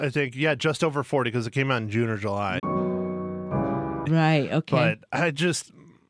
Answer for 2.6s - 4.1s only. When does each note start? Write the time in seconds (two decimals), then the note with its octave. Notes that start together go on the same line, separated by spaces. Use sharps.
2.63 F#2 D#3 F#3 B3 C#6
3.51 C#2 C#3 E3 G3 D6